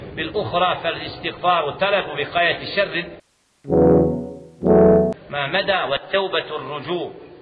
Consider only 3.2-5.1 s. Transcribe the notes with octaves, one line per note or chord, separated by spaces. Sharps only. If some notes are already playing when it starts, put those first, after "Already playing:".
E2 C#3 F#3 B3
E2 B2 F#3 A3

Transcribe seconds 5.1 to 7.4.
ما مدى والتوبة الرجوع.